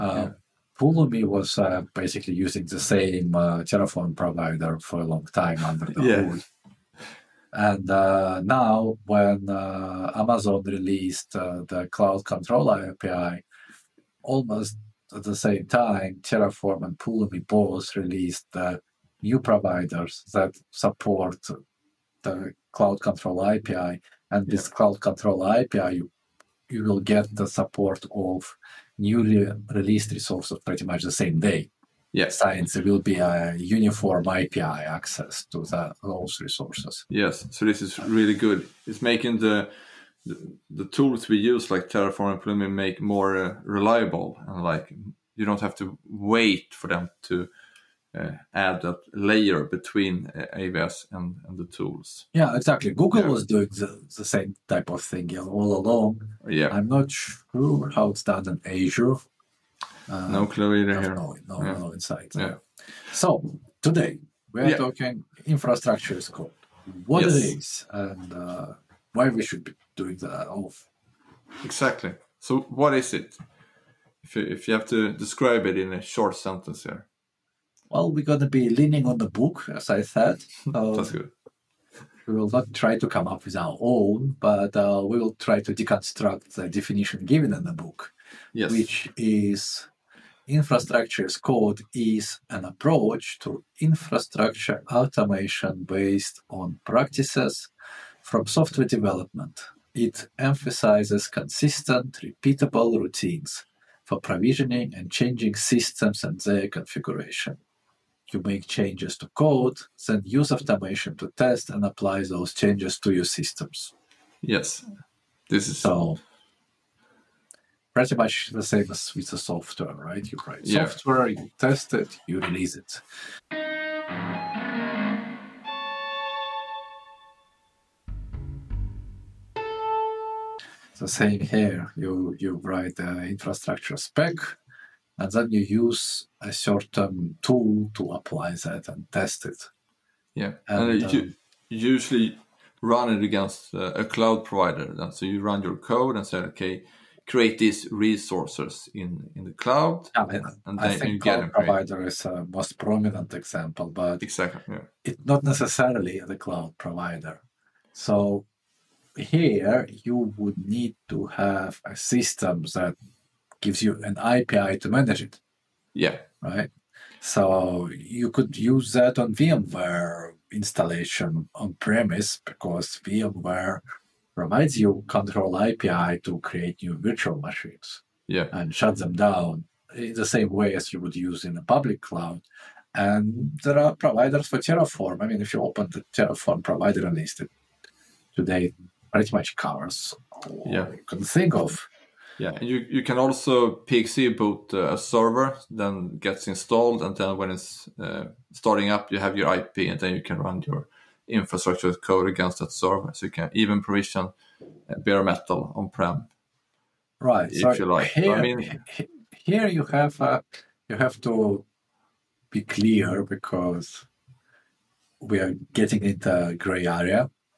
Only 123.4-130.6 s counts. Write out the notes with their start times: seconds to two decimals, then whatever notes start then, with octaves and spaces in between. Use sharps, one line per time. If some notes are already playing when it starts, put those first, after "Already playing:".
123.53 D#4
124.10 F2 G#2
124.35 G#5
124.55 A3 B3
124.75 A#3 D#5
124.94 G#3 C4
125.65 C#5 A5
128.08 G1
128.33 E2 C#3
128.70 G1 D4
129.56 A4